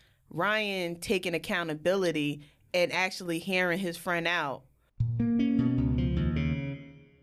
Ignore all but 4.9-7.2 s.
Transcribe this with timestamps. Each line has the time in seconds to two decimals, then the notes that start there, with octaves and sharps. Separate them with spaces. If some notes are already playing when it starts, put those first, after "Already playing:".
5.00 A#2
5.20 A#3
5.39 C#4
5.58 B2
5.78 C#2
5.98 F3
6.16 D#2
6.36 C#3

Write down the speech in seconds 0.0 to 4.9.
Ryan taking accountability and actually hearing his friend out